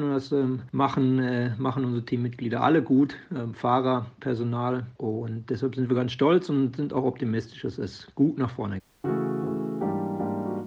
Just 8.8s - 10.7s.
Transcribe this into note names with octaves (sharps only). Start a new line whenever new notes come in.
C#3 E3 A3 F#4
C#3 E3 A3
G#2 E3 G3 A#3 D4 G4
G#2 E3 G3 A#3 D4
F#4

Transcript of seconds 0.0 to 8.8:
Und das ähm, machen, äh, machen unsere Teammitglieder alle gut, ähm, Fahrer, Personal. Und deshalb sind wir ganz stolz und sind auch optimistisch, dass es gut nach vorne